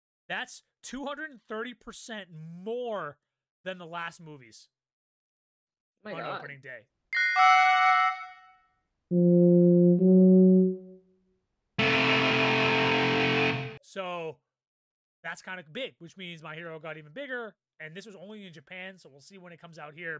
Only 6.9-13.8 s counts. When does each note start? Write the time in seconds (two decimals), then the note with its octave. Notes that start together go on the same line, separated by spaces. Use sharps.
7.13 F#6 A#6 C7
7.36 F#5 D6 E6
9.11 F3
10.00 F#3
11.79 C3 A3